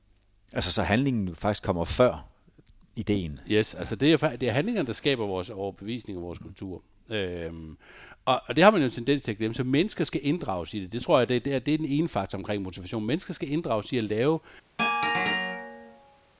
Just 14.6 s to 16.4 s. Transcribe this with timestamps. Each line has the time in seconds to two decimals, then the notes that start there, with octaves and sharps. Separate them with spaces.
14.79 A#3 G#5
15.03 A#4
15.15 F#3
15.26 A#4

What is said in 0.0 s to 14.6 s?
Altså så handlingen faktisk kommer før ideen. Yes, altså det er, det er handlingerne, der skaber vores overbevisning og vores kultur. Øhm, og, og det har man jo en tendens til at glemme, så mennesker skal inddrages i det. Det tror jeg, det, det, er, det er den ene faktor omkring motivation. Mennesker skal inddrages i at lave